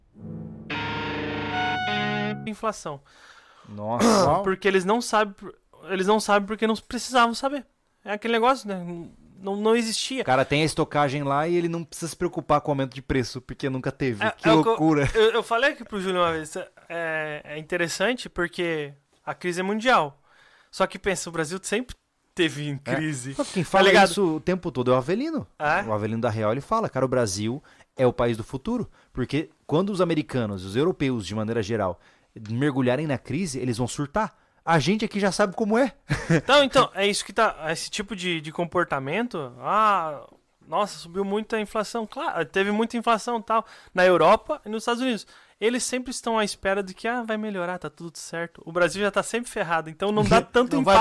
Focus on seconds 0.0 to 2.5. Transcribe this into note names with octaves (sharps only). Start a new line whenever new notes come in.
D2 G#2 E3
G#1 D2 G#2 D3 A#4
F#5
C#2 G#3